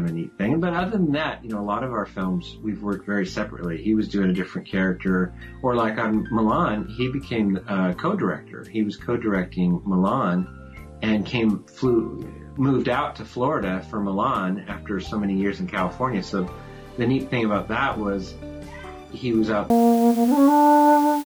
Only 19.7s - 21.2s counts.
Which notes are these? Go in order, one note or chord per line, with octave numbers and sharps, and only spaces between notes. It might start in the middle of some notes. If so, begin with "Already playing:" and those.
Already playing: A#3
A#3
B3
D4
C#4
D4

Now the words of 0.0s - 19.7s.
of a neat thing. But other than that, you know, a lot of our films we've worked very separately. He was doing a different character, or like on Mulan, he became uh, co-director. He was co-directing Mulan, and came flew moved out to Florida for Mulan after so many years in California. So the neat thing about that was he was out